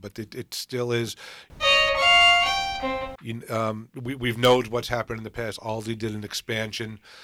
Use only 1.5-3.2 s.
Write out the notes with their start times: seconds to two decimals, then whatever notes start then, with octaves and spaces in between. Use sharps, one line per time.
1.61 C#5 D#5
1.96 F5 C#6
2.44 G5
2.82 C4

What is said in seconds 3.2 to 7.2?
Um, we we've known what's happened in the past. Aldi did an expansion.